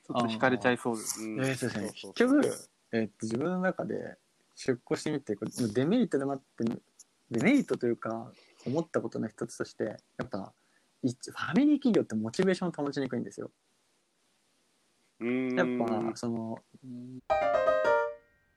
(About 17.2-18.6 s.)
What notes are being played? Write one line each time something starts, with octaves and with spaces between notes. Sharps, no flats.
D#5 G5
D5 F5
C5 D#5
C5 D#5
A#4 D5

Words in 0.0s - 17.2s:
ちょっと惹かれちゃいそうです。うんえーそうですね、結局、えっと、自分の中で出向してみて、これデメリットでもあって、デメリットというか、思ったことの一つとして、やっぱ、いファミリー企業ってモチベーション保ちにくいんですよ。やっぱ、その、